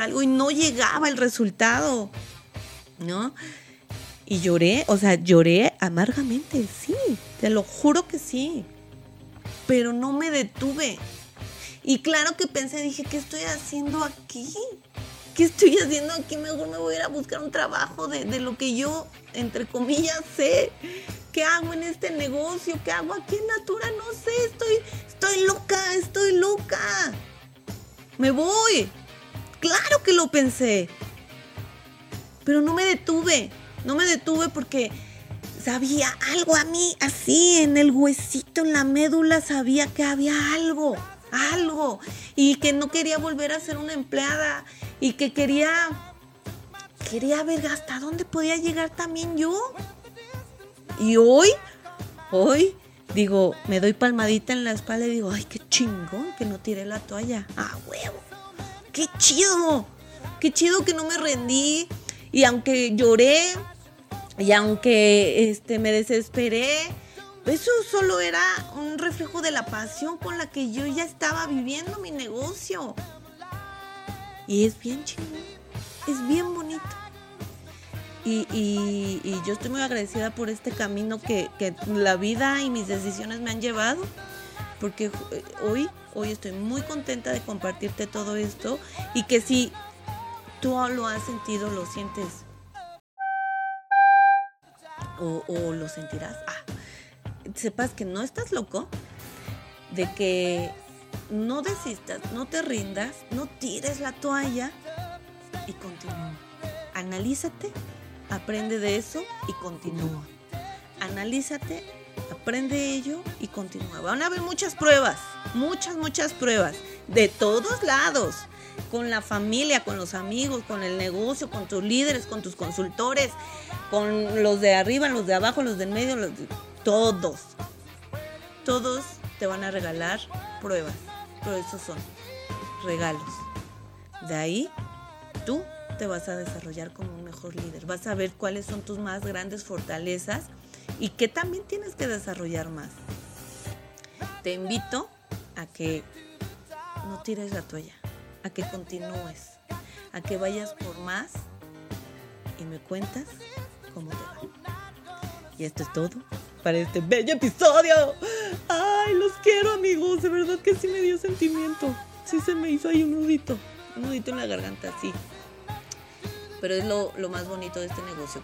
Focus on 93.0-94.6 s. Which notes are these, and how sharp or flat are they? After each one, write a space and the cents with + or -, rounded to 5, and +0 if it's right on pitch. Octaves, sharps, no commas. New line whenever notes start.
G5 -25
G5 +15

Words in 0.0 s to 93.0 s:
algo y no llegaba el resultado, ¿no? Y lloré, o sea, lloré amargamente, sí, te lo juro que sí, pero no me detuve. Y claro que pensé, dije, ¿qué estoy haciendo aquí? ¿Qué estoy haciendo aquí? Mejor me voy a ir a buscar un trabajo de, de lo que yo, entre comillas, sé. ¿Qué hago en este negocio? ¿Qué hago aquí en Natura? No sé, estoy, estoy loca, estoy loca. Me voy. Claro que lo pensé. Pero no me detuve. No me detuve porque sabía algo a mí, así en el huesito, en la médula, sabía que había algo, algo. Y que no quería volver a ser una empleada. Y que quería, quería ver hasta dónde podía llegar también yo. Y hoy, hoy, digo, me doy palmadita en la espalda y digo, ay, qué chingón que no tiré la toalla. ¡Ah, huevo! ¡Qué chido! ¡Qué chido que no me rendí! Y aunque lloré, y aunque este, me desesperé, eso solo era un reflejo de la pasión con la que yo ya estaba viviendo mi negocio. Y es bien chingón, es bien bonito. Y, yo estoy muy agradecida por este camino que, la vida y mis decisiones me han llevado, porque eh, hoy, hoy estoy muy contenta de compartirte todo esto y que si tú lo has sentido, lo sientes